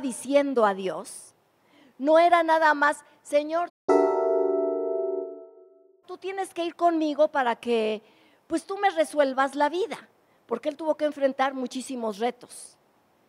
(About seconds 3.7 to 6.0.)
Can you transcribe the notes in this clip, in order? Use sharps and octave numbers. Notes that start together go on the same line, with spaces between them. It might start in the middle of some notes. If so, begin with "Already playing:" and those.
D4 F#4 G4 A4 A#4 E5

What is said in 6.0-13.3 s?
tú tienes que ir conmigo para que pues tú me resuelvas la vida, porque él tuvo que enfrentar muchísimos retos.